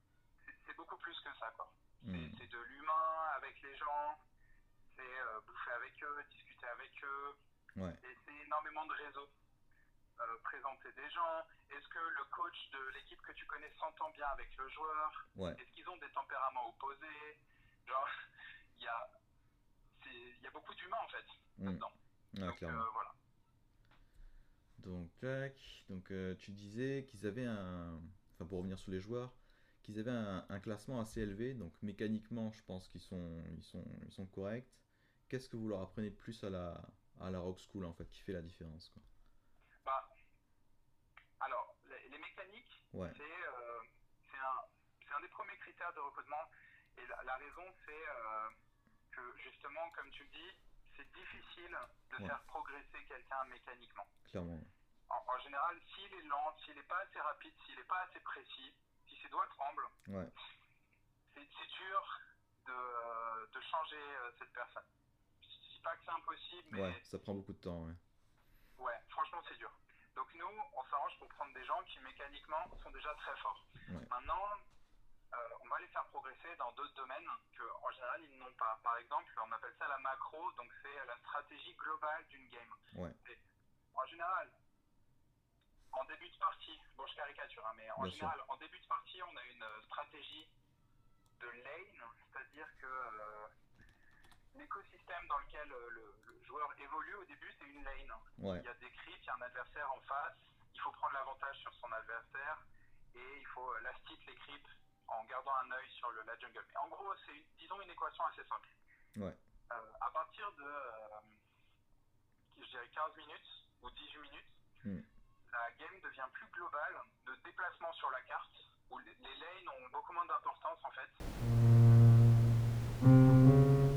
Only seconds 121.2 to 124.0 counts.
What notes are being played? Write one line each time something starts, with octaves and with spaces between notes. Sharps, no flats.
A#2
C3
C#3